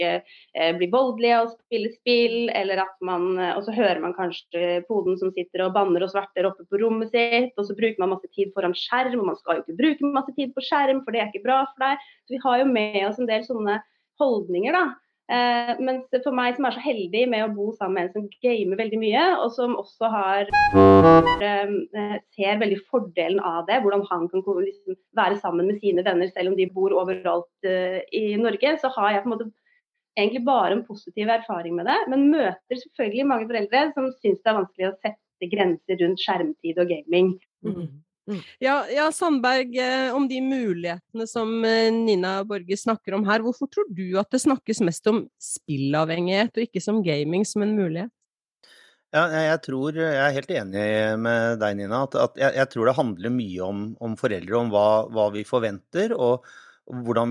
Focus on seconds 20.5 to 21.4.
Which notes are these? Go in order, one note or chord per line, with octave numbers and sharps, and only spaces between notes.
G#5
G2
E3
B5